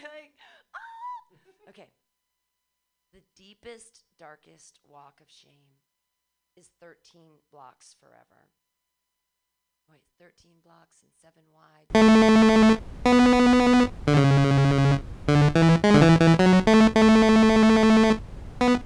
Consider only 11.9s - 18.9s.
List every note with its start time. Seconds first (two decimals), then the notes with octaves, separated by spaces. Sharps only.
11.95 A3
13.06 B3
14.07 D3
14.17 C#3
15.28 D3
15.55 E3
15.84 G#3
15.94 D3
16.02 E3
16.20 E3
16.39 F#3
16.67 A3
16.95 A3
18.61 B3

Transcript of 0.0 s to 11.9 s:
Like! Okay. The deepest, darkest walk of shame is 13 blocks forever. Wait, 13 blocks and seven wide.